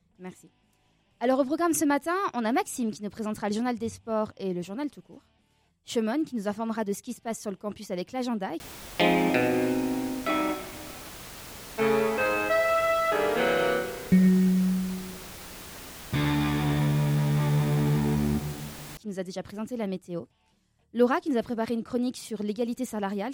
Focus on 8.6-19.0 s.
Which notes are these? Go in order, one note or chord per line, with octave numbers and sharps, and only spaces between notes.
F3 G#3 C4 D#4
B2
G3 D#4 F#4 E5
C#3 A3
G#2 G#4 C5
E5
D#3 G3 A#3 D4 G#4 A4
C3 E3 F#3 A#3
F#3
D2 D3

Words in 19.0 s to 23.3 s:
qui nous a déjà présenté la météo. Laura qui nous a préparé une chronique sur l'égalité salariale.